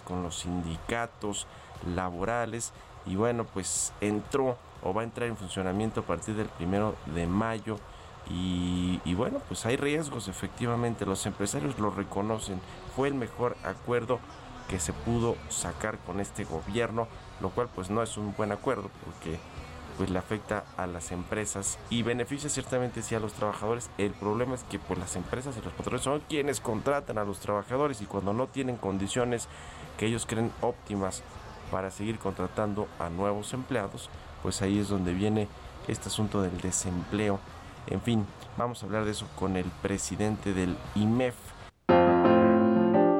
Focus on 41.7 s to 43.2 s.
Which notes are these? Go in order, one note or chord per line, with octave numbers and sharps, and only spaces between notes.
F2 C4 F4
F2
A2 C4 F4
A2
A2
F3
F3 D4 G4